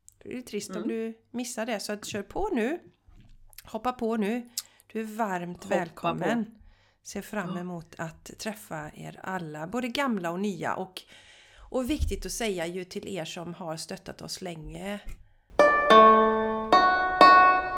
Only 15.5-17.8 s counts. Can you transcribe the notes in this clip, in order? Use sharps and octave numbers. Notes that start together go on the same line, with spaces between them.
D5
A3
F#4
F#4